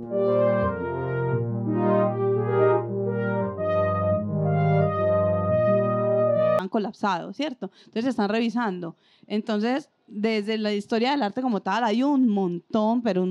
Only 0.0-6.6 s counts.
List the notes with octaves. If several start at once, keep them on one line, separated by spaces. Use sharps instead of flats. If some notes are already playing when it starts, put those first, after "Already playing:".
Already playing: A#2
G3 D5
A#2 C5
G3
C5
F2 A#4
C3 F3
F2 A#4
C3
F3
A#2
G3
A#2 D#4
F4
D#4
G3
F4
A#2 G4
G3
A#2 G#4
A#4
G3 D#4
A#2 F4
G3
A#2 A#4
G3
D5
G2 C5
F3 D#5
G2
F3
G#2
D#3 G3
G#2 F5
D#3 G3 F5
D5
G2 D#5
F3
G2
F3
A#2 D#5
G3
A#2
G3
A#2 D#5
D5
F3 D#5
D5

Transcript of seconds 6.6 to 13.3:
han colapsado, ¿cierto? Entonces se están revisando. Entonces, desde la historia del arte como tal hay un montón, pero un